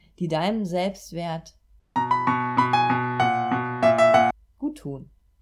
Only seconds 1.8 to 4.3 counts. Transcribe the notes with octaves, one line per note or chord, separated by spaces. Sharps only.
B2 A#5
B5
B2 C#6
B2 B5
G#5
B2
A#2 F#5
B2
A#2 E5
E5
A#2 F#5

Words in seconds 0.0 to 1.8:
die deinem Selbstwert